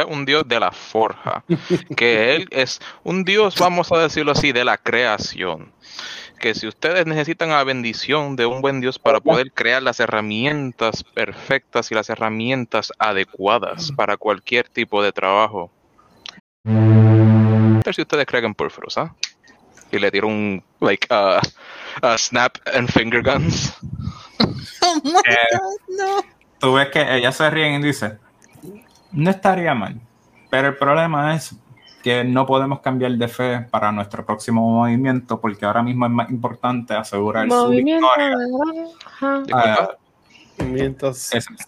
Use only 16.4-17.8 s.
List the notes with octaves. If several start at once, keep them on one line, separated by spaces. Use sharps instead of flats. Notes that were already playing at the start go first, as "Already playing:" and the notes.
A2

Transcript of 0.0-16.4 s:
es un dios de la forja, que él es un dios, vamos a decirlo así, de la creación. Que si ustedes necesitan la bendición de un buen dios para poder crear las herramientas perfectas y las herramientas adecuadas para cualquier tipo de trabajo, ¿qué